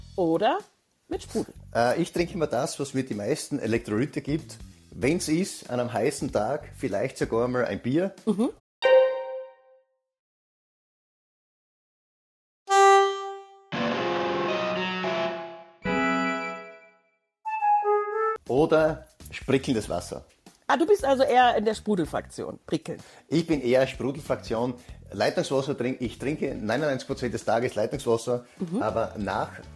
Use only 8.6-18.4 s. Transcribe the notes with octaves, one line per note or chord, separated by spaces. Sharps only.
C5 G5 A#5
G4
F#3 A#3 C#4 F4 B4 D5
F4 F#4 G#4 C5
F#3 D5 D#5
F#3
F4 E5 G#5
F#3 C4 G#4 B4 E5 E6 B6 D7
A5
G#5
G#4
A4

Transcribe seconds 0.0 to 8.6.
oder mit Sprudel? Äh, ich trinke immer das, was mir die meisten Elektrolyte gibt. Wenn es ist, an einem heißen Tag, vielleicht sogar mal ein Bier mhm.